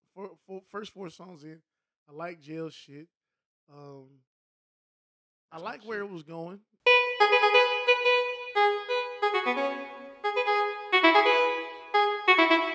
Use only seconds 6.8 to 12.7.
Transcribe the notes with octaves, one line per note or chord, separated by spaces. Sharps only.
B4
G#4
B4
G#4
B4
B4
B4
G#4
B4
G#4
F#4
B3
C#4
G#4
B4
G#4
F#4
E4
G#4
B4
G#4
F#4
E4
E4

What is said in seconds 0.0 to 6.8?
For, for first four songs in, I like jail shit. Um, I That's like where it was going.